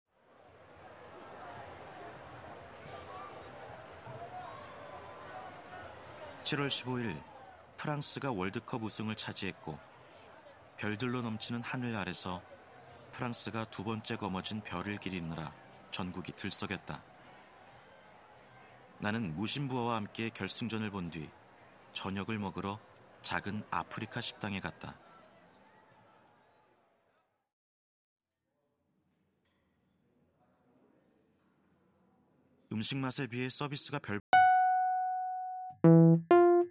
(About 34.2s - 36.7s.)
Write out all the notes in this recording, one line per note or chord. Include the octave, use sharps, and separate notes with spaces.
F#5
E3
F4